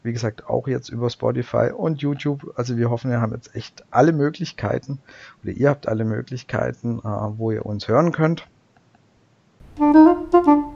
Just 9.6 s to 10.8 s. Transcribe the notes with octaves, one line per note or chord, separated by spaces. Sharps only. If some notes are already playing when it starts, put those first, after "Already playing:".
D4
D#4
F4
F4
D4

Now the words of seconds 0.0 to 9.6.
Wie gesagt, auch jetzt über Spotify und YouTube. Also wir hoffen, wir haben jetzt echt alle Möglichkeiten oder ihr habt alle Möglichkeiten, äh, wo ihr uns hören könnt.